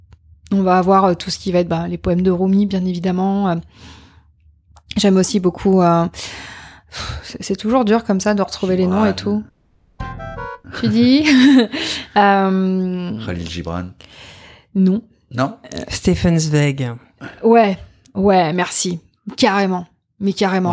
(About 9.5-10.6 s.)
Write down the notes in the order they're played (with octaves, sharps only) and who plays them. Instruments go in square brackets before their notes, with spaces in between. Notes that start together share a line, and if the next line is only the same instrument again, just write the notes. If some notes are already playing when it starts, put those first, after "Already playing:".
[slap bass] E1 F#2 A#2 [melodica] G5 C6
[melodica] E5 G5
A#4 B4 C#5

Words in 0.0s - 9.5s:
on va avoir tout ce qui va être bah, les poèmes de Rumi, bien évidemment. J'aime aussi beaucoup. euh, c'est toujours dur comme ça de retrouver les noms et tout.